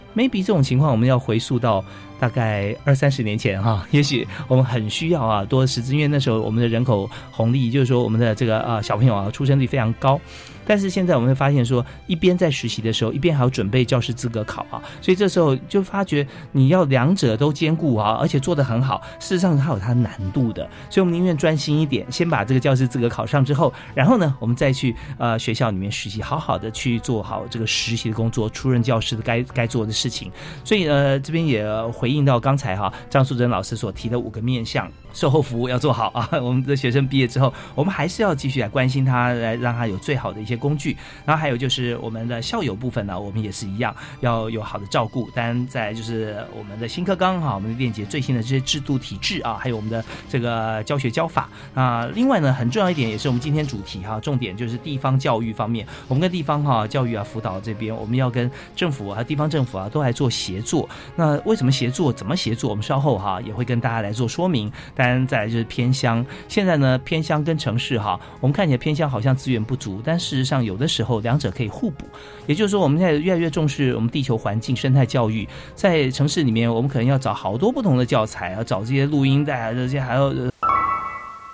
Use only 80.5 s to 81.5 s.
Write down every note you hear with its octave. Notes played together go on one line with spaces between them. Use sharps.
E6
C#6
B6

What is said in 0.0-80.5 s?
maybe 这种情况，我们要回溯到 大概二三十年前哈，也许我们很需要啊多识字，因为那时候我们的人口红利，就是说我们的这个啊小朋友啊出生率非常高。但是现在我们会发现，说一边在实习的时候，一边还要准备教师资格考啊，所以这时候就发觉你要两者都兼顾啊，而且做得很好。事实上，它有它难度的，所以我们宁愿专心一点，先把这个教师资格考上之后，然后呢，我们再去呃学校里面实习，好好的去做好这个实习的工作，出任教师的该该做的事情。所以呃，这边也回应到刚才哈张素贞老师所提的五个面向，售后服务要做好啊。我们的学生毕业之后，我们还是要继续来关心他，来让他有最好的一些。些工具，然后还有就是我们的校友部分呢，我们也是一样要有好的照顾。当然，在就是我们的新课纲哈，我们的链接最新的这些制度体制啊，还有我们的这个教学教法啊。另外呢，很重要一点也是我们今天主题哈，重点就是地方教育方面，我们跟地方哈教育啊辅导这边，我们要跟政府啊、地方政府啊都来做协作。那为什么协作？怎么协作？我们稍后哈也会跟大家来做说明。当然，再来就是偏乡，现在呢偏乡跟城市哈，我们看起来偏乡好像资源不足，但是。实上有的时候两者可以互补。也就是说，我们现在越来越重视我们地球环境生态教育，在城市里面，我们可能要找好多不同的教材，要找这些录音带啊，这些还要